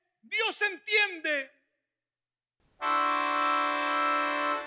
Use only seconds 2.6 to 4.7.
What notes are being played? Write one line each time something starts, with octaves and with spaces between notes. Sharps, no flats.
D4 E4 F#4 A4 C5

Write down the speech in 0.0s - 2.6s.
Dios entiende